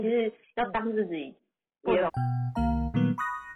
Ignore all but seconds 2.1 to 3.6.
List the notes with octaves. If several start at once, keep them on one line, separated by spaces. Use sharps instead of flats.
B2 G5
C2 D#3 A#3 F5 A#5
A#2 D#3 F#3 G3 A#3 B3
B5 C#6 D#6 F#6 A#6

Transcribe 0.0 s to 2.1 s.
其实要当自己也